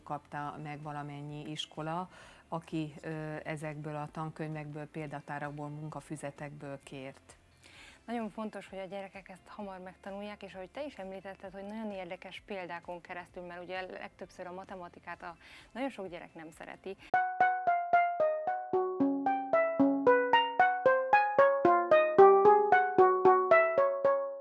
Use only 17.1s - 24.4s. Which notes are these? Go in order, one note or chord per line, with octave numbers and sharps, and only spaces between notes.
F#5
F#5
F5
F5
D#5
F#5
F#4
C#4
G5
E5
C#4
B4
A#5
F#5
C5
G#5
C#5
F4
D#5
G4
G#4
F#5
F#4
F#4
E5
C#5
C#5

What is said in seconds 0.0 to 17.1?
kapta meg valamennyi iskola, aki ezekből a tankönyvekből, példatárakból, munkafüzetekből kért. Nagyon fontos, hogy a gyerekek ezt hamar megtanulják, és ahogy te is említetted, hogy nagyon érdekes példákon keresztül, mert ugye legtöbbször a matematikát a nagyon sok gyerek nem szereti,